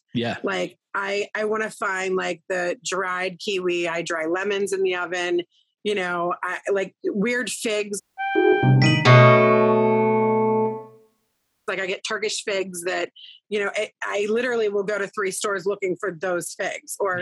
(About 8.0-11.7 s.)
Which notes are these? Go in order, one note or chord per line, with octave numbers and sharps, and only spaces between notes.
G5
E4 F#4 G#4
C3 G3 B3 D4
A2 D#3 D#4 B6 D7 D#7 F#7
B2 A3 C#4 D#5